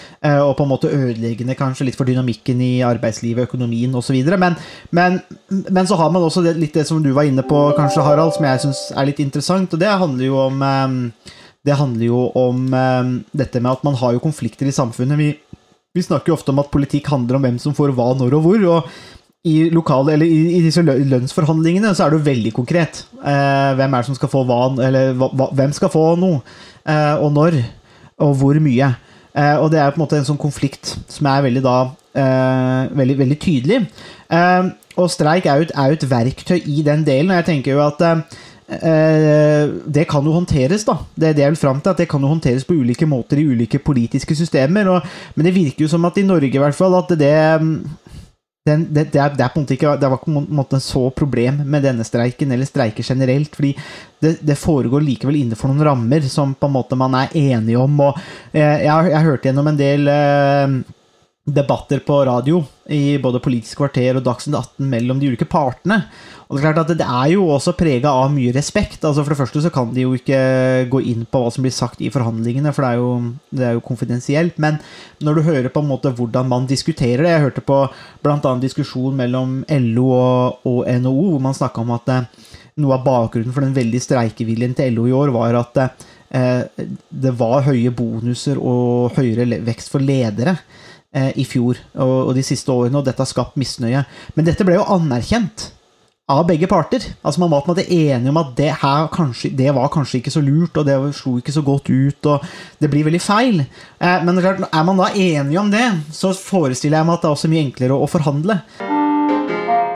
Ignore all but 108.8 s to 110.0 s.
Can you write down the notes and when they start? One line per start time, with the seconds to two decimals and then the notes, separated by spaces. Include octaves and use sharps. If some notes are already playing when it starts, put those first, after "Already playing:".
Already playing: G3 A#3
108.89 D4
109.29 G#3 C4
109.48 F3 G#3
109.68 A#3